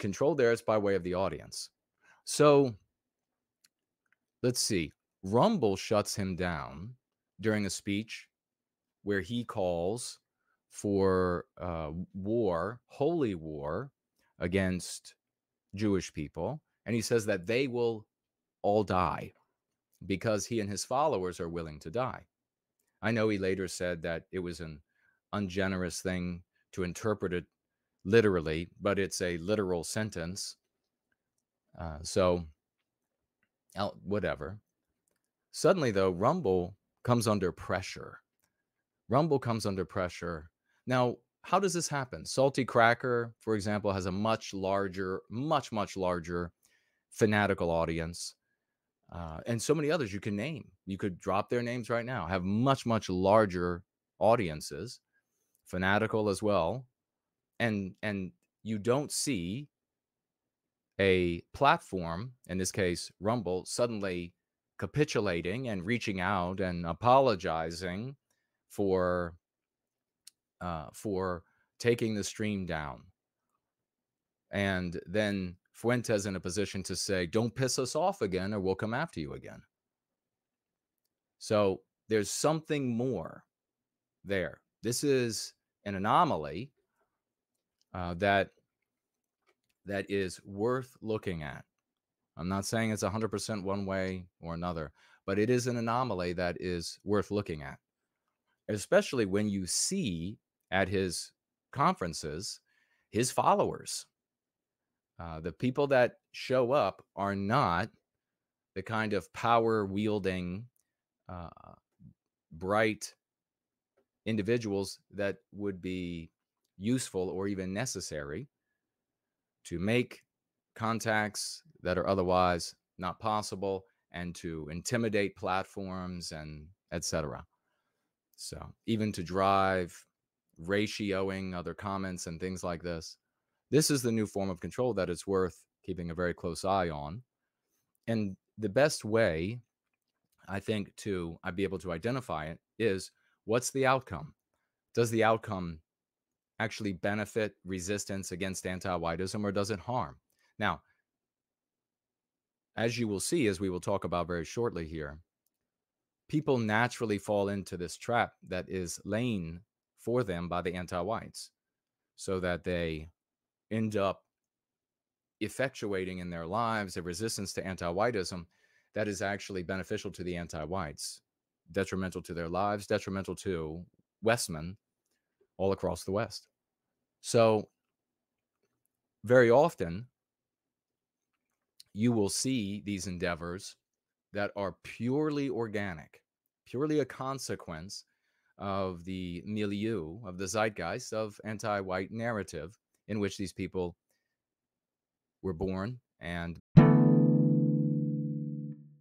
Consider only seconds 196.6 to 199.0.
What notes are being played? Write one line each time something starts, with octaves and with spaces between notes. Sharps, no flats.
D3 E3 A3 B3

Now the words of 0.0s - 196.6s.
control there, it's by way of the audience. So let's see. Rumble shuts him down during a speech where he calls for uh, war, holy war against Jewish people. And he says that they will all die because he and his followers are willing to die. I know he later said that it was an ungenerous thing to interpret it literally, but it's a literal sentence. Uh, so, whatever. Suddenly, though, Rumble comes under pressure. Rumble comes under pressure. Now, how does this happen? Salty Cracker, for example, has a much larger, much, much larger fanatical audience. Uh, and so many others you can name. You could drop their names right now, have much, much larger audiences, fanatical as well. And and you don't see a platform, in this case, Rumble, suddenly capitulating and reaching out and apologizing for uh, for taking the stream down. And then Fuentes in a position to say, don't piss us off again or we'll come after you again. So there's something more there. This is an anomaly uh, that that is worth looking at. I'm not saying it's 100% one way or another, but it is an anomaly that is worth looking at, especially when you see at his conferences his followers. Uh, the people that show up are not the kind of power wielding, uh, bright individuals that would be useful or even necessary to make contacts that are otherwise not possible and to intimidate platforms and etc. So even to drive ratioing other comments and things like this. This is the new form of control that it's worth keeping a very close eye on. And the best way, I think, to I be able to identify it is what's the outcome? Does the outcome actually benefit resistance against anti-whiteism or does it harm? Now, as you will see, as we will talk about very shortly here, people naturally fall into this trap that is laying for them by the anti whites so that they end up effectuating in their lives a resistance to anti whiteism that is actually beneficial to the anti whites, detrimental to their lives, detrimental to Westmen all across the West. So, very often, you will see these endeavors that are purely organic, purely a consequence of the milieu, of the zeitgeist of anti white narrative in which these people were born and